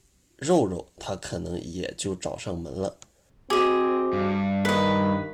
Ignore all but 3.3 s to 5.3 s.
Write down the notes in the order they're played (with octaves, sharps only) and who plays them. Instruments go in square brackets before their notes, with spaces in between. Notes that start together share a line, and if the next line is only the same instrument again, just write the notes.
[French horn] C4 [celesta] F#4 D6 [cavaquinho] G#4 D#5
[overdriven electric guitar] G2
[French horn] D#3 [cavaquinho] B4 D#5 [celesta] B6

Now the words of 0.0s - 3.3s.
肉肉它可能也就找上门了。